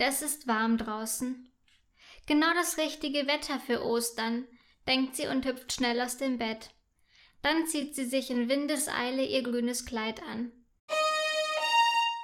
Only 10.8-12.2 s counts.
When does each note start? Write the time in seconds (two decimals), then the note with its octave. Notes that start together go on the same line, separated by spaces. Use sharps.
10.91 D#5
11.60 A#5